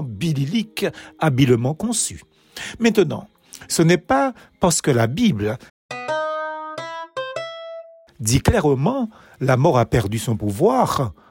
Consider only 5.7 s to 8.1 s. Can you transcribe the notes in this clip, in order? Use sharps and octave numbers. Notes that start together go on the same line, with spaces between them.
B3
D#4
E4
C5
E5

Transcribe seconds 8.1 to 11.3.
dit clairement la mort a perdu son pouvoir,